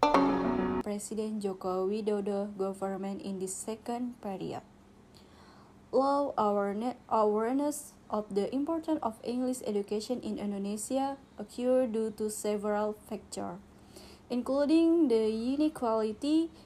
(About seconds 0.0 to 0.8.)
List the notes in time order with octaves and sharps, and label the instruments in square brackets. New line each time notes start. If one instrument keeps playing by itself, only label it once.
[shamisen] D4
[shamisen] C#3 C#4 [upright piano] F#3
[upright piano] F#3
E2
F#3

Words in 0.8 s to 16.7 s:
President Joko Widodo government in this second period. Low awareness of the importance of English education in Indonesia occurred due to several factors, including the inequality